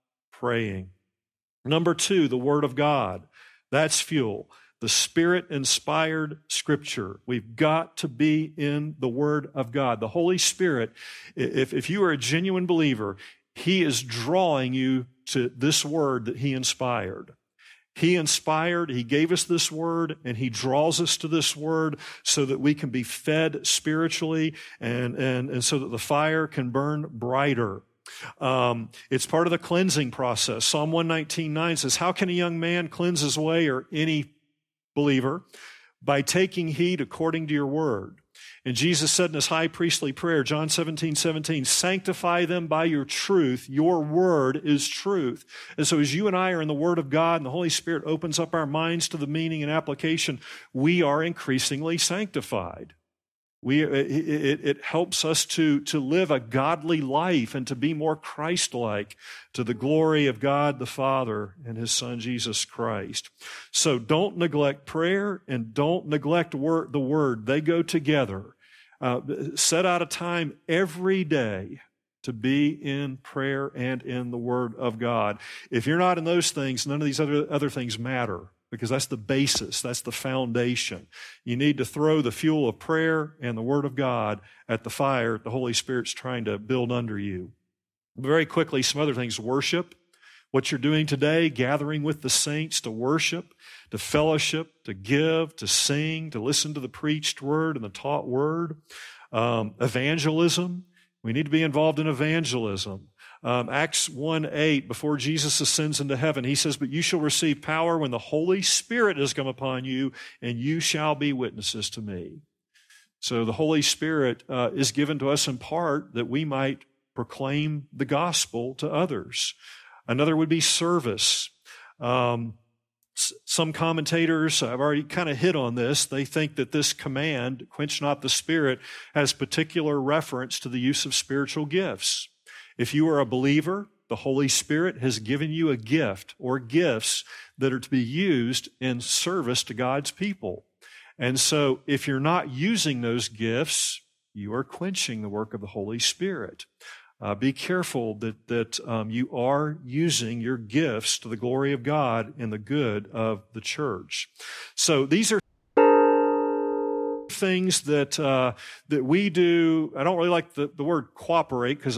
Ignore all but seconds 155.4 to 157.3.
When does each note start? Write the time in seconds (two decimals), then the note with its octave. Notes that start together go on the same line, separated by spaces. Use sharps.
155.77 D4 G#4 A#4 C5 A5 A#5